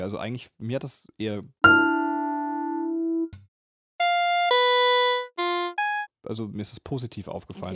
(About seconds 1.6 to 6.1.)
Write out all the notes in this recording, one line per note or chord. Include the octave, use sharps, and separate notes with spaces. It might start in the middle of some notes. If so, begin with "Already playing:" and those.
D4 E4 F6
F5
B4
F4
G#5